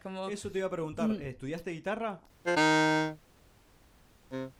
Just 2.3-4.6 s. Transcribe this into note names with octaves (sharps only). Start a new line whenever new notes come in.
F3
D#3
C3